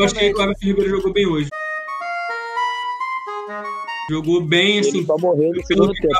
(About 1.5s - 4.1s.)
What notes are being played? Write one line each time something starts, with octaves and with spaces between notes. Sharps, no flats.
D#5
C#6
F5
A#4
B5
C6
G#4
G#3
C#6
A#5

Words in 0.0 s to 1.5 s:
Eu achei que o exatamente. Everton Ribeiro jogou bem hoje.